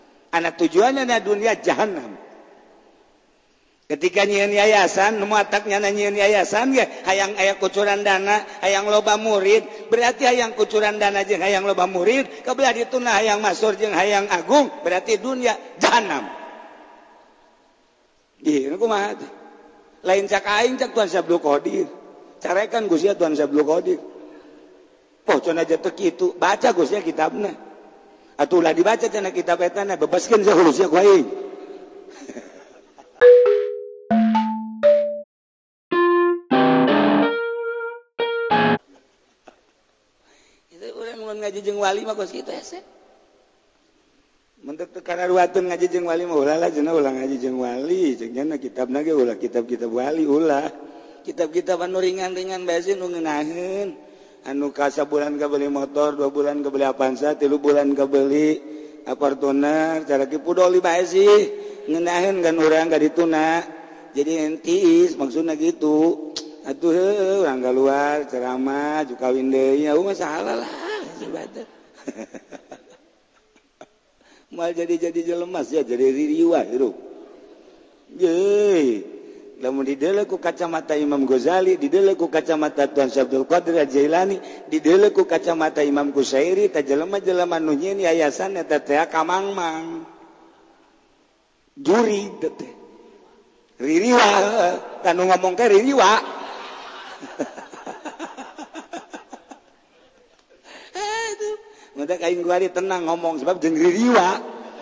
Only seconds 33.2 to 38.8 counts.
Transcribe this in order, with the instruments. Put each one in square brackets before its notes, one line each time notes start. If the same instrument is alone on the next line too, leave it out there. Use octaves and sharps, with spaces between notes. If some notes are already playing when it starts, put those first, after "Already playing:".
[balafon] B4
G#4
A3
A5
D5
[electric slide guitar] F4
C4 G4 B4
G#3 A3 D4 G#4 D5
A#4
A#4
E2 A#2 G#4 G#5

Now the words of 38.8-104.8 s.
itu orang mau ngaji jeng wali mah Gusya itu esek. Mentek tekana ruatun ngaji jeng wali mah ulah lah. Cana ulah ngaji jeng wali. Cana kitab nage ulah kitab-kitab wali ulah. kitab-kitaban ringan-ringan nu ngeunaheun anu kasa bulan ke beli motor dua bulan ke beli Avanza tilu bulan ke beli apartuner cara kipudoli sih ngenahin kan orang gak dituna. Jadi entis maksudnya gitu. Atuh orang luar ceramah juga deui. ya mah salah lah mal jadi jadi jelemas ya jadi riwa hirup Yeay. Dideleku kacamata Imam Ghazali dideleku kacamata Tuhan Abdul Qadir Jailani dideleku kacamata Imam Kusairi tajlama-jelema nu nyiin yayasan eta teh kamangmang juri teh ririwa tanu ngomong ke ririwa Mudah kain gua tenang ngomong sebab jeung ririwa.